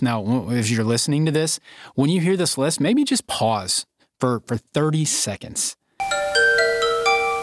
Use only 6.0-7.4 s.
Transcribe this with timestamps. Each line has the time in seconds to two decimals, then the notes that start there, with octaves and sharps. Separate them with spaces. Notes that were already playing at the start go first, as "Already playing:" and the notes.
Already playing: G5
6.11 D5 F6
6.35 A#4 G6
6.58 E5 F6
6.82 A#4 E6
7.06 G5 D6